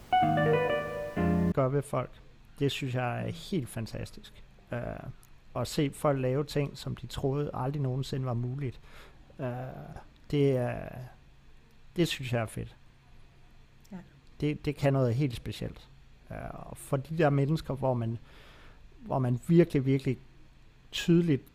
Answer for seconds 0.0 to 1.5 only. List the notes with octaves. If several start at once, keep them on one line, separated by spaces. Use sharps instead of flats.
F#5
G#2 D#3 A#3 D#4 F5
D5
A#4
B4
D5
F2 F3 G#3 D4 F4